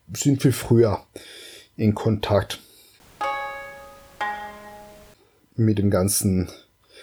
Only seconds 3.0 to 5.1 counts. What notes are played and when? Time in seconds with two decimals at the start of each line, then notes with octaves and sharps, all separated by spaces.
3.21 G#4 C#5
4.21 G#3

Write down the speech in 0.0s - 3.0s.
sind viel früher in Kontakt